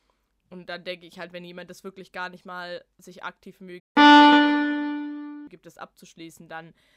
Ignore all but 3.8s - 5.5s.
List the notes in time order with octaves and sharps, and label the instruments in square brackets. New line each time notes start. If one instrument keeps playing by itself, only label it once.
[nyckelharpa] D4